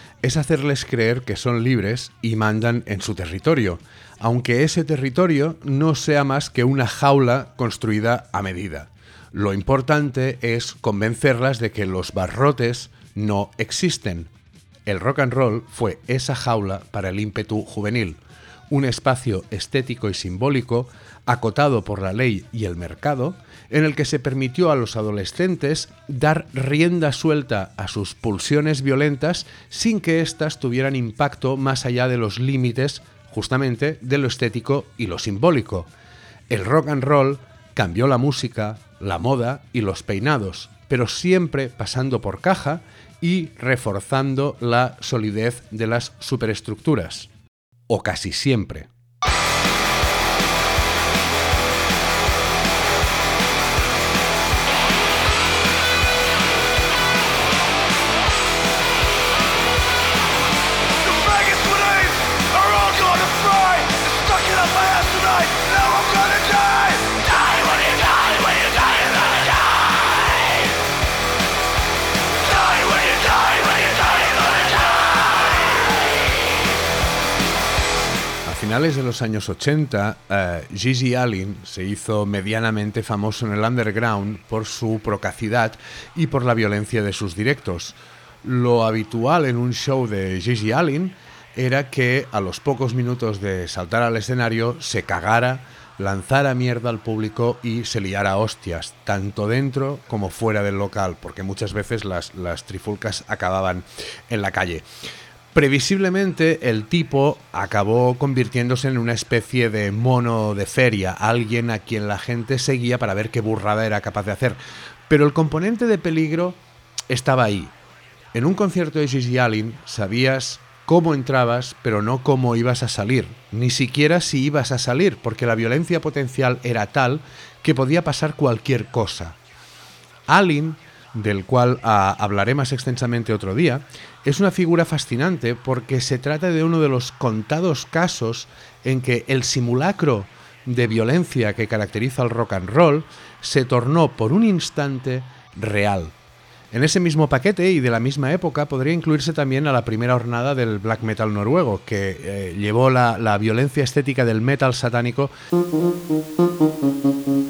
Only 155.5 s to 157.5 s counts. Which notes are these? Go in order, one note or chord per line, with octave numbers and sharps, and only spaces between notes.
F3
D#3
F3
D#3
F3
D#3
C#3
C#3
C#3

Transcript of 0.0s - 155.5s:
es hacerles creer que son libres y mandan en su territorio, aunque ese territorio no sea más que una jaula construida a medida. Lo importante es convencerlas de que los barrotes no existen. El rock and roll fue esa jaula para el ímpetu juvenil, un espacio estético y simbólico acotado por la ley y el mercado, en el que se permitió a los adolescentes dar rienda suelta a sus pulsiones violentas sin que éstas tuvieran impacto más allá de los límites justamente de lo estético y lo simbólico. El rock and roll cambió la música, la moda y los peinados, pero siempre pasando por caja y reforzando la solidez de las superestructuras. O casi siempre. Finales de los años 80, uh, Gigi Allen se hizo medianamente famoso en el underground por su procacidad y por la violencia de sus directos. Lo habitual en un show de Gigi Allen era que a los pocos minutos de saltar al escenario se cagara, lanzara mierda al público y se liara hostias, tanto dentro como fuera del local, porque muchas veces las, las trifulcas acababan en la calle. Previsiblemente el tipo acabó convirtiéndose en una especie de mono de feria, alguien a quien la gente seguía para ver qué burrada era capaz de hacer. Pero el componente de peligro estaba ahí. En un concierto de Gigi Allen sabías cómo entrabas, pero no cómo ibas a salir, ni siquiera si ibas a salir, porque la violencia potencial era tal que podía pasar cualquier cosa. Allen del cual ah, hablaré más extensamente otro día, es una figura fascinante porque se trata de uno de los contados casos en que el simulacro de violencia que caracteriza al rock and roll se tornó por un instante real. En ese mismo paquete y de la misma época podría incluirse también a la primera jornada del black metal noruego, que eh, llevó la, la, violencia estética del metal satánico